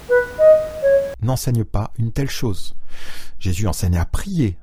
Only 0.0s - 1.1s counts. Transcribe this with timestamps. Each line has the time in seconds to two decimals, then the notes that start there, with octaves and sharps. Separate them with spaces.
0.09 B4
0.39 D#5
0.82 C#5